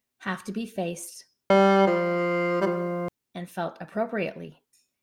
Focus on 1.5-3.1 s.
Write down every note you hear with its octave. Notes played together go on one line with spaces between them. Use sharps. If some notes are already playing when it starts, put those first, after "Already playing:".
Already playing: G3
F3
G3
F3